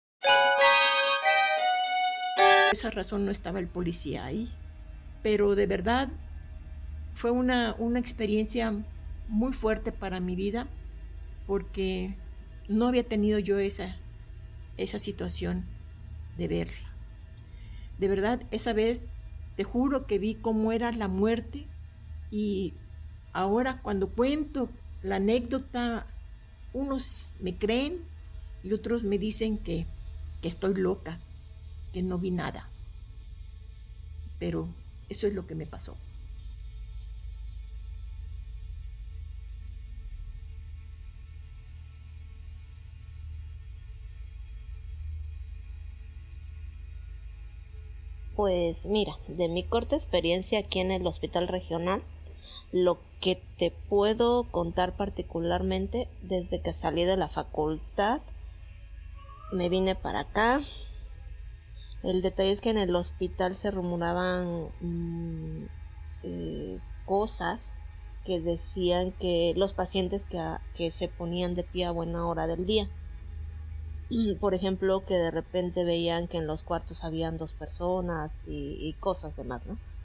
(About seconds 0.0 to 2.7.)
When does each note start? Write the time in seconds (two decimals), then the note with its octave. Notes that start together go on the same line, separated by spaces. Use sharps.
0.24 C#5 F#5 G#5 B5 F#6
0.61 C#5 A#5 D#6 G6 B6
1.25 D#5 G5 B6 E7
1.59 F#5
2.38 G4 D5 F#5 A5 G#6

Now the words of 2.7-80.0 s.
esa razón no estaba el policía ahí. Pero de verdad fue una, una experiencia muy fuerte para mi vida porque no había tenido yo esa, esa situación de verla. De verdad, esa vez te juro que vi cómo era la muerte y ahora cuando cuento la anécdota, unos me creen y otros me dicen que, que estoy loca que no vi nada. Pero eso es lo que me pasó. Pues mira, de mi corta experiencia aquí en el hospital regional, lo que te puedo contar particularmente desde que salí de la facultad, me vine para acá, el detalle es que en el hospital se rumoraban mm, eh, cosas que decían que los pacientes que, que se ponían de pie a buena hora del día. Por ejemplo, que de repente veían que en los cuartos habían dos personas y, cosas demás, ¿no?